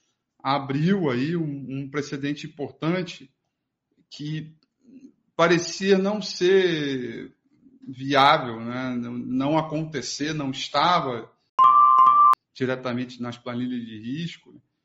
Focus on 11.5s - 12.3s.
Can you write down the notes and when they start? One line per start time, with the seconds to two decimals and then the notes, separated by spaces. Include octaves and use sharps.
11.59 C6
11.64 D6
11.98 C6
12.07 D6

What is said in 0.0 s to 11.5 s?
abriu aí um, um precedente importante que parecia não ser viável, né? não acontecer, não estava